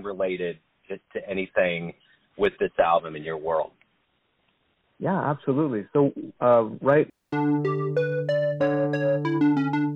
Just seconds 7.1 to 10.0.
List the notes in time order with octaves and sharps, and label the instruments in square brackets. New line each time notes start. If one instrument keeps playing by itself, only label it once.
[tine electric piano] D3 [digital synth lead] D4
[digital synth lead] G4
B4
D5
[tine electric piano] D3 [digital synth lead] C#5
[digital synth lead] C#5
E4
D4
C#4
D4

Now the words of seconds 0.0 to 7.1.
related to, to anything with this album in your world? Yeah, absolutely. So uh, right